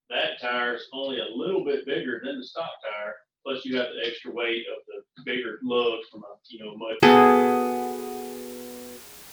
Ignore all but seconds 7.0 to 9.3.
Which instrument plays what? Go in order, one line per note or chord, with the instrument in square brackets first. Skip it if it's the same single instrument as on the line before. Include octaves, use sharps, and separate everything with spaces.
[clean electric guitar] B3 F#4 A4 [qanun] G#4